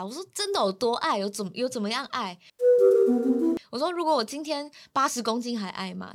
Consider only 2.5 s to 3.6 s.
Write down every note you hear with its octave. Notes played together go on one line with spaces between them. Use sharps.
B4
G4
A#4
B3
C4
E4